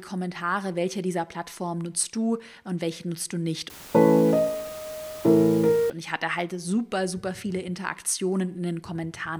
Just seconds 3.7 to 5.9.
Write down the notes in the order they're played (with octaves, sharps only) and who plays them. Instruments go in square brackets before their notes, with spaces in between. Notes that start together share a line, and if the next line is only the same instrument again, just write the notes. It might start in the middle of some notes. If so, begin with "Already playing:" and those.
[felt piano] E3 A3 C#4 B4
D#5
A2 E3 A#4
A#4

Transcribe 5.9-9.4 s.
Und ich hatte halt super, super viele Interaktionen in den Kommentaren.